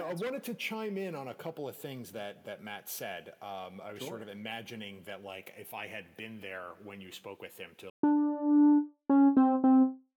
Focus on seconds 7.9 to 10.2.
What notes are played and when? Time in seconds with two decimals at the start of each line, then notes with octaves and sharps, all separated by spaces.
8.03 D4
9.10 C#4
9.37 C4
9.64 C4